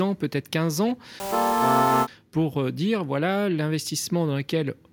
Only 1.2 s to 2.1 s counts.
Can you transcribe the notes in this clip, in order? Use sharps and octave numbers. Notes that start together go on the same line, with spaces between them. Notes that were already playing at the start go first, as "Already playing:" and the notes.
Already playing: G3
A#3 F4 A4
C3
A#3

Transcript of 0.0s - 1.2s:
ans, peut-être 15 ans